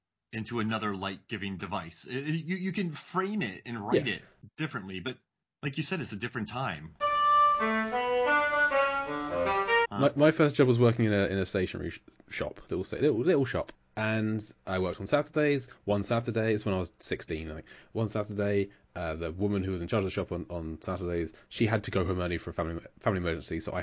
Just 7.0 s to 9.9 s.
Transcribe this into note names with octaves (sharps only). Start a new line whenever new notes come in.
D5
A3
B3
D4
D4
C#4
D3
F2
G3
A#4